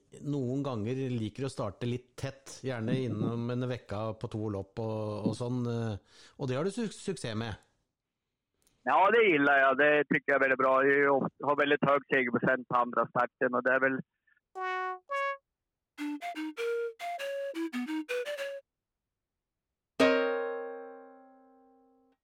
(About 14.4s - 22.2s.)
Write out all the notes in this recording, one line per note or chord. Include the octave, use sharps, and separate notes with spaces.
F#4
C#5
D4
F5
D#4
A#4
F5
C#5
E4
B3
D#4
B4
D5
C#5
C4 A#4 C#5 D#5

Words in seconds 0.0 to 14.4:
någon gånger liker att starta lite tätt, gärna inom en vecka på två lopp och, och sån. Eh, och det har du su succé med? Ja, det gillar jag. Det tycker jag är väldigt bra. Jag har väldigt hög segerprocent på andra starten och det är väl